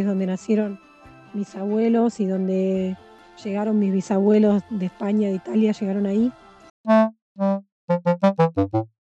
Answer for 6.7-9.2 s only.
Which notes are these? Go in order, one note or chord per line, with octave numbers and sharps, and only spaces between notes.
A3
G3
F3
F3
G3
E3
G2
A2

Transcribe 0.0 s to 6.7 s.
es donde nacieron mis abuelos y donde llegaron mis bisabuelos de España, de Italia, llegaron ahí.